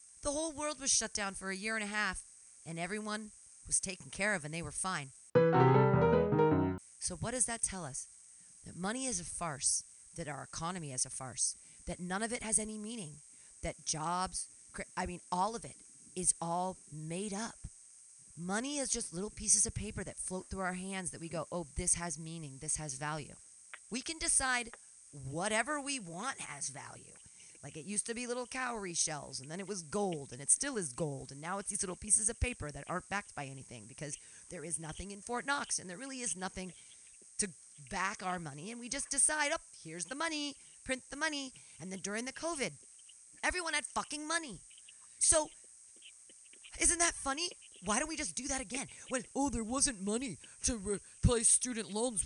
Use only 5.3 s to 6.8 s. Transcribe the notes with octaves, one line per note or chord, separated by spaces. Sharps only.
E3 B4
C3 F#4
G4
G#4
G3 A4
E2
A#4
G#3 B4
D#3
A#4
F#2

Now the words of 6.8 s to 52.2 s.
So, what does that tell us? That money is a farce, that our economy is a farce, that none of it has any meaning, that jobs, I mean, all of it is all made up. Money is just little pieces of paper that float through our hands that we go, oh, this has meaning, this has value. We can decide whatever we want has value. Like it used to be little cowrie shells, and then it was gold, and it still is gold, and now it's these little pieces of paper that aren't backed by anything because there is nothing in Fort Knox, and there really is nothing to back our money, and we just decide, oh, here's the money, print the money, and then during the COVID, everyone had fucking money. So, isn't that funny? Why don't we just do that again? When, oh, there wasn't money to replace student loans.